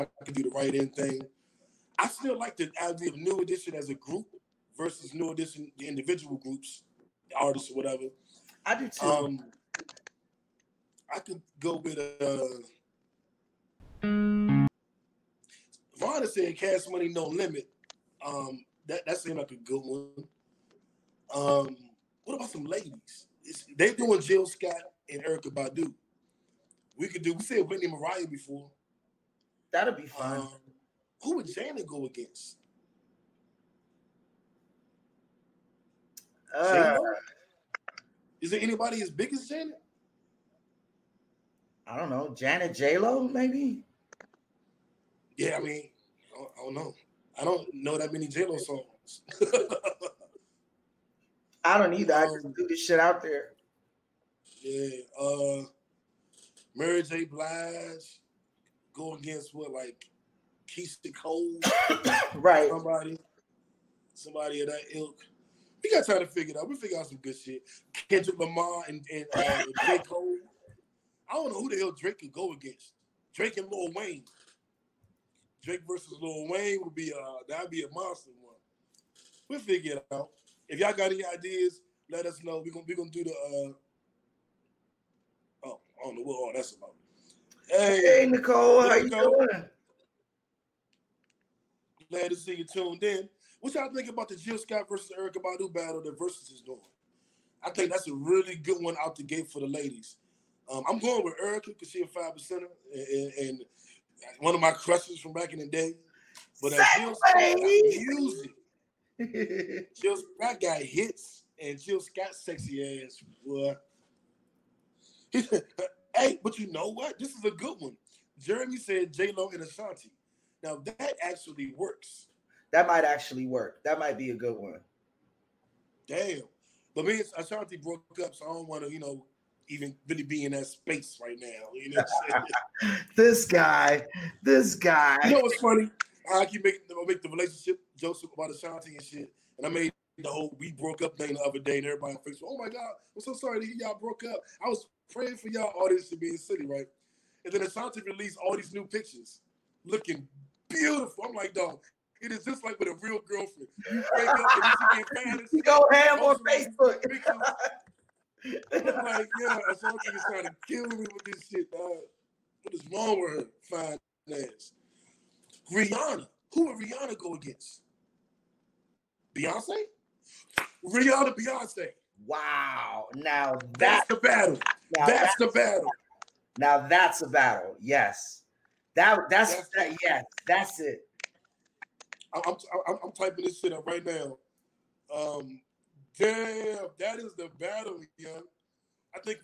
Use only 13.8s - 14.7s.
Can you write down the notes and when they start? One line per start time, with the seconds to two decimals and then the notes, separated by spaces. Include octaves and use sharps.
14.03 G#3
14.49 C#3